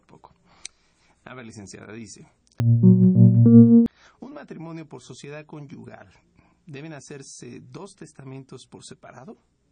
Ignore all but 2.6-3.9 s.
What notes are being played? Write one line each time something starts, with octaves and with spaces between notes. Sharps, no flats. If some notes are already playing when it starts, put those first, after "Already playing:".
Already playing: A#2
F#3
A#2
A#3